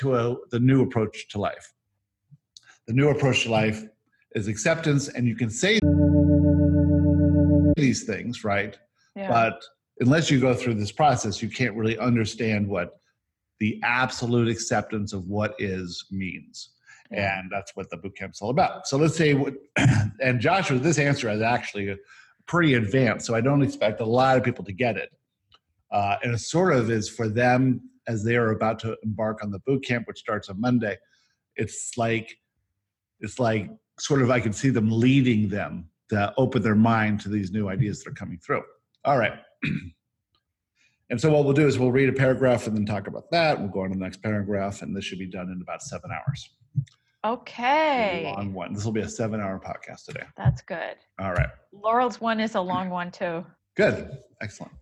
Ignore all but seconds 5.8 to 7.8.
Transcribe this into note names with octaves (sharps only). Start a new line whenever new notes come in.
F2 D3 D4